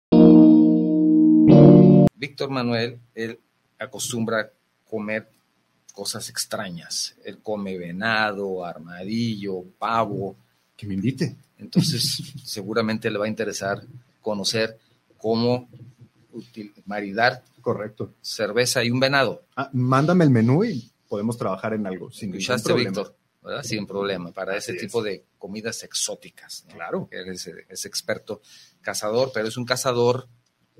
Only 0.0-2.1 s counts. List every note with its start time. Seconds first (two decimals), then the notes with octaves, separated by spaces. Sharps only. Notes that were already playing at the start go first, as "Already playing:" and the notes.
0.12 F3 A#3 D#4
1.48 D3 F#3 A#3 D4 F4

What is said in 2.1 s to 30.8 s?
Víctor Manuel, él acostumbra comer cosas extrañas. Él come venado, armadillo, pavo. Que me invite. Entonces, seguramente le va a interesar conocer cómo maridar. Correcto. Cerveza y un venado. Ah, mándame el menú y podemos trabajar en algo. Sin Escuchaste, Víctor. Sin problema. Para ese tipo de comidas exóticas. Claro. Él es experto cazador, pero es un cazador